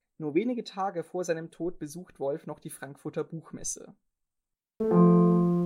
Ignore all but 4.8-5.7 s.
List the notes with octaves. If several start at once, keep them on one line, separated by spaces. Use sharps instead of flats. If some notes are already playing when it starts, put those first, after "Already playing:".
Already playing: A3
F3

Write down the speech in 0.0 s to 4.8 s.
Nur wenige Tage vor seinem Tod besucht Wolf noch die Frankfurter Buchmesse.